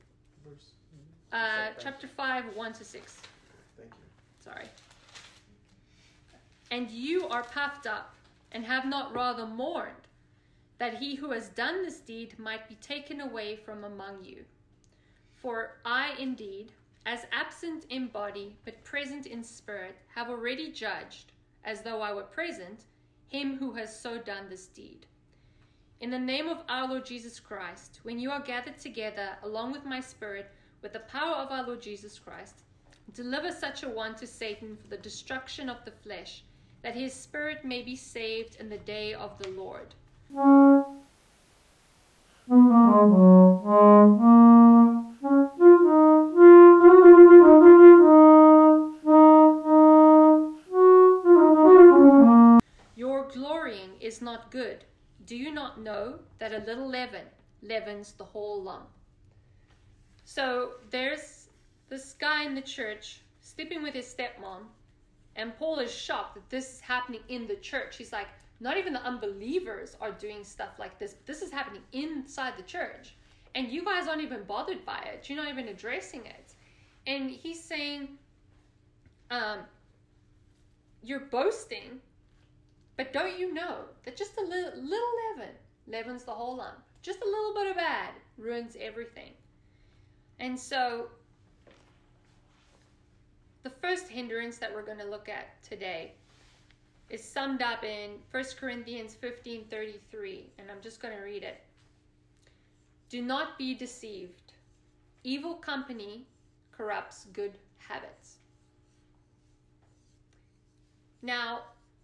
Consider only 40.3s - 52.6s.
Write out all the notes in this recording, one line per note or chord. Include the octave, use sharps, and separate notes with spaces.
C#4
B3
A#3
G#3
F#3
G#3
A#3
C#4
F4
D#4
F4
F4
F#4
F4
F4
F4
D#4
F4
F4
D#4
D#4
D#4
F#4
F4
D#4
D#4
F#4
F4
C#4
C#4
A#3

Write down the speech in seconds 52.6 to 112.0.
Your glorying is not good. Do you not know that a little leaven leavens the whole lump? So there's this guy in the church sleeping with his stepmom, and Paul is shocked that this is happening in the church. He's like, not even the unbelievers are doing stuff like this. This is happening inside the church. And you guys aren't even bothered by it. You're not even addressing it. And he's saying, um, you're boasting, but don't you know that just a little, little leaven leavens the whole lump? Just a little bit of bad ruins everything. And so, the first hindrance that we're going to look at today is summed up in 1 Corinthians 15:33 and I'm just going to read it. Do not be deceived. Evil company corrupts good habits. Now,